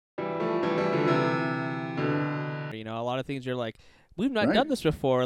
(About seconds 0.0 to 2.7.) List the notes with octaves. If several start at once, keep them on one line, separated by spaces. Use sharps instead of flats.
E3 G3
F3 A3
E3 G3
E3 G3
D3 F3
C3 E3
B2 D3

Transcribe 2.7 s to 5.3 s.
You know, a lot of things you're like, we've not Right. done this before.